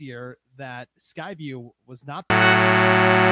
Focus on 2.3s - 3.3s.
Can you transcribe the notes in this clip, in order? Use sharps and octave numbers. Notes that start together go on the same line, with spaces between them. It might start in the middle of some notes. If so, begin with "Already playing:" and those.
Already playing: A2 F#3
F#4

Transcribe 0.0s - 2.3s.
year that Skyview was not